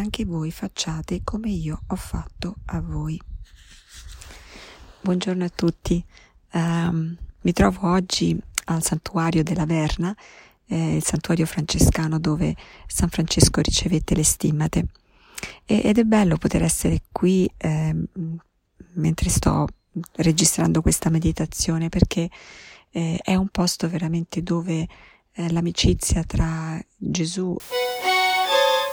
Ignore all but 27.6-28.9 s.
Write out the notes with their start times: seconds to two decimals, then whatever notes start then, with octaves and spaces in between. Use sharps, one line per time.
27.71 B4 F#5
28.02 F#4 F#5 A#5 C#6 C#7
28.48 C5 C#5 A5 D#6 G#6 A6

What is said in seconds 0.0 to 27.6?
anche voi facciate come io ho fatto a voi. Buongiorno a tutti, um, mi trovo oggi al santuario della Verna, eh, il santuario francescano dove San Francesco ricevette le stimmate e, ed è bello poter essere qui eh, mentre sto registrando questa meditazione perché eh, è un posto veramente dove eh, l'amicizia tra Gesù